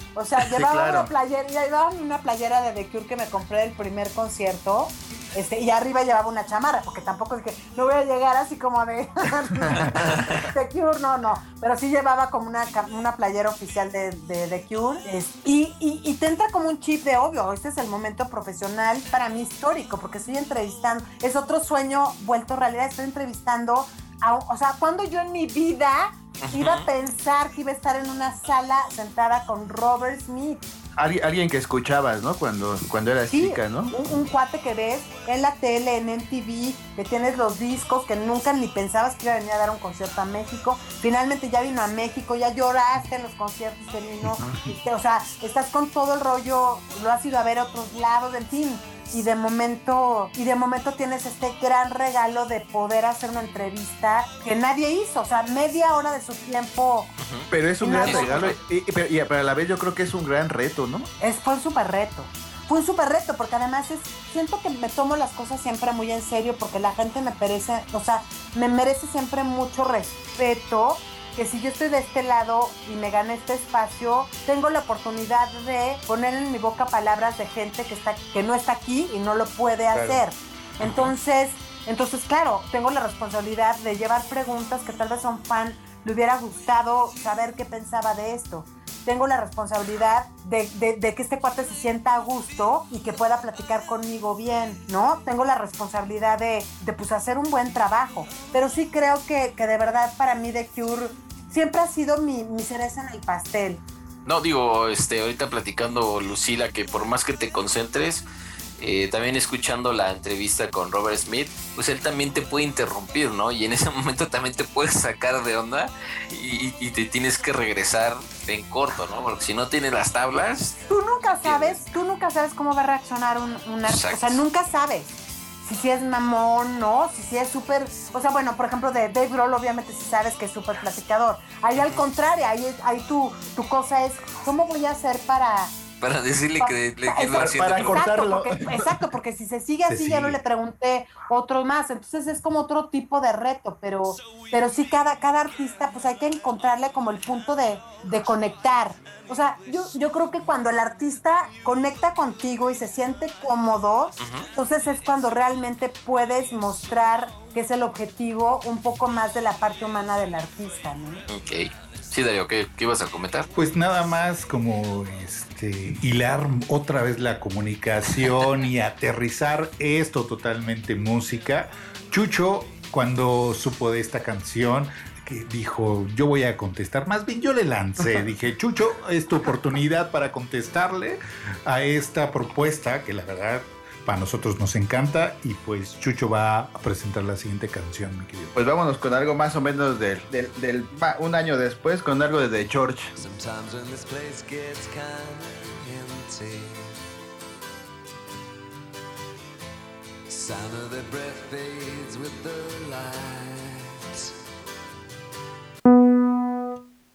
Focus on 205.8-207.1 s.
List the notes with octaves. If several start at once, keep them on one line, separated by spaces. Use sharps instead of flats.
B3